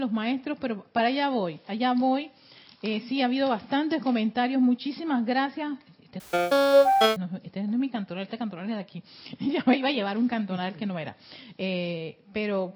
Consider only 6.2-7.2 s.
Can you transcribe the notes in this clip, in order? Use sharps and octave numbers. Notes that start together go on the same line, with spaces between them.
F3
C#4
C#5
G5
A3